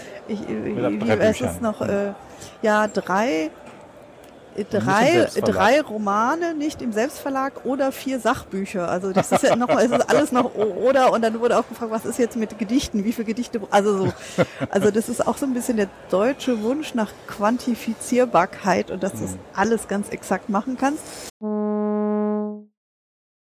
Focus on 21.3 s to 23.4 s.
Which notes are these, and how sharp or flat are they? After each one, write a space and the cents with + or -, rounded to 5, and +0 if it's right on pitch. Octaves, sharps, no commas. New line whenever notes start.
G#3 +20